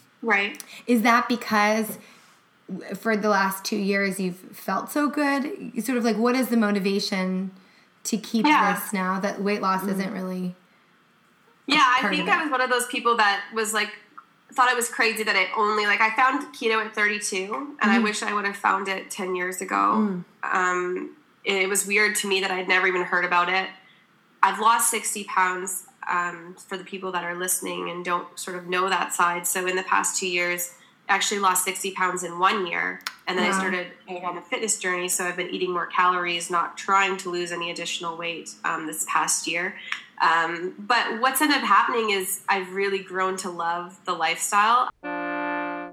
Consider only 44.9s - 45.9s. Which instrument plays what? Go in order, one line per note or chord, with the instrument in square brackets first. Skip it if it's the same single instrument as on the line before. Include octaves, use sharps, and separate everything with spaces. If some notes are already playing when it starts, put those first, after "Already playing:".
[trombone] F3 [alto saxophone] D4